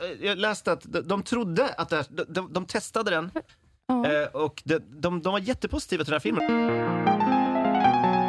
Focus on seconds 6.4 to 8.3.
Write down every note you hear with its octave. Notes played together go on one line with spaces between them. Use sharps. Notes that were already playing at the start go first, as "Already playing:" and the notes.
Already playing: D#4 F5
A#3
A#2
F3
G#3 G5
A5
C4
G#5
C4
E5
G#3 F5
F#5
G#5
B2 G5
G#5
F#3 A5
G#5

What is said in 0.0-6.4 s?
Jag läste att de, de trodde att det här, de, de, de testade den Ja. eh, och de, de, de var jättepositiva till den här filmen.